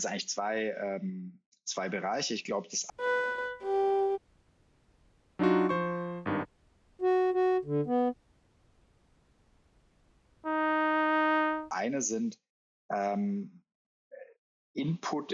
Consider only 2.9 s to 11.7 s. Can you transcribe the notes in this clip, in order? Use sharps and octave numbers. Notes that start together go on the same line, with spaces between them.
B4
G4
F#3 D4 D#4 F4 F#4
F3 C5 C#6
G#1 G2 D#3
F#4
F#4
D3
B3
D#4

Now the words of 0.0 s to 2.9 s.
es eigentlich zwei, ähm, zwei Bereiche. Ich glaube, das